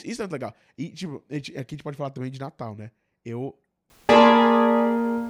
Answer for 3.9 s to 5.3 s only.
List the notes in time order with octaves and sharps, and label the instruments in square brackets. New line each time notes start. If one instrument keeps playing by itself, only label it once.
[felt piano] A#3 [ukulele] F4 A5 [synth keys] G#4 D5 B5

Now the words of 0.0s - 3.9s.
Isso, isso é muito legal. E, tipo, a gente- aqui a gente pode falar também de Natal, né? Eu